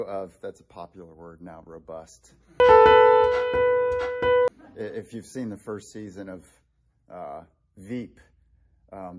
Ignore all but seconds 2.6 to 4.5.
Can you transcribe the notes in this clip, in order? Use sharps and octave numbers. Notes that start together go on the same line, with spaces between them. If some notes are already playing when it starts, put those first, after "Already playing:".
Already playing: B4
A4
B4
B4
B4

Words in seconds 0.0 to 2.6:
of that's a popular word now robust.